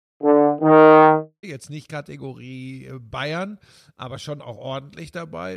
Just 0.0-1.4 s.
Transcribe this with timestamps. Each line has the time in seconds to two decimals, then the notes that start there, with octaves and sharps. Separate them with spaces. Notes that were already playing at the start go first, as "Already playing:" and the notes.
0.23 D3
0.61 D#3